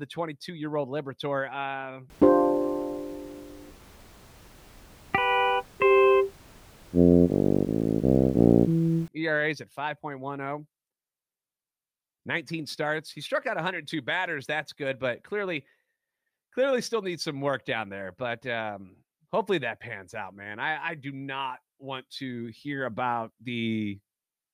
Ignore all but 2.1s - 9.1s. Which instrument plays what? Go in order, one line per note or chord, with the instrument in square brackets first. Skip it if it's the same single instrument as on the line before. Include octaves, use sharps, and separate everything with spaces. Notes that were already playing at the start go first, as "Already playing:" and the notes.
[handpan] D4 F4 G4 C5
[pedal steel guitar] G4 B4
[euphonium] G4 [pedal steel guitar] C5
[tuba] F2
G1
A1
C2
A#1
E3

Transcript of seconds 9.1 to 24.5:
ERA is at 5.10. 19 starts. He struck out 102 batters. That's good, but clearly, clearly still needs some work down there. But um, hopefully that pans out, man. I, I do not want to hear about the